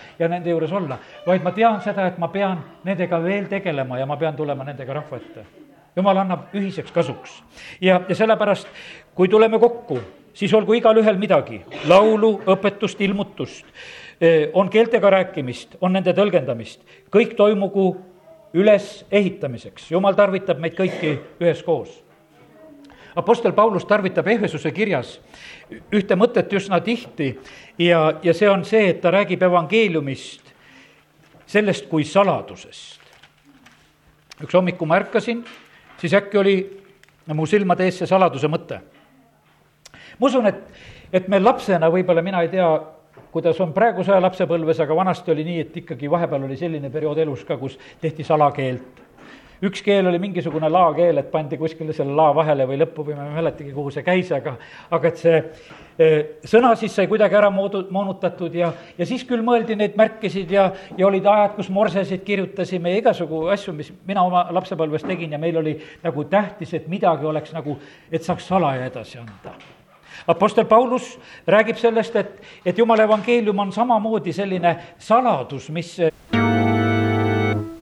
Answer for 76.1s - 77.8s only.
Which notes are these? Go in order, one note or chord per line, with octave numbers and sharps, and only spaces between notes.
G#2 A#3 E4 G4 A4 F#5